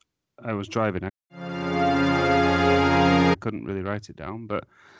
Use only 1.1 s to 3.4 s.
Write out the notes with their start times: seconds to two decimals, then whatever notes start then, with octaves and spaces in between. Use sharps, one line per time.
1.30 F2 C#3 F3 F5
1.92 G#4
2.52 A#4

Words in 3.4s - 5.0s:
couldn't really write it down, but